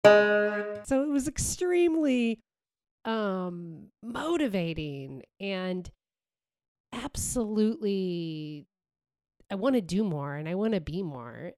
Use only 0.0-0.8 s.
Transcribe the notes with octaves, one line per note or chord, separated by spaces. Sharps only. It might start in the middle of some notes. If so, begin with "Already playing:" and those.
G#3 D#5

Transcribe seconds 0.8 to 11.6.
So it was extremely um motivating and absolutely I want to do more and I want to be more.